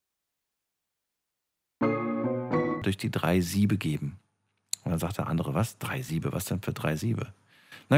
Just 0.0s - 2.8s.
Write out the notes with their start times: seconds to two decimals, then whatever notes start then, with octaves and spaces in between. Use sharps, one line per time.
1.81 A#2 D3 A4 C#5 D#6 C7
2.24 B2 C5
2.51 A1 D#2 B3 F4 C#6 B6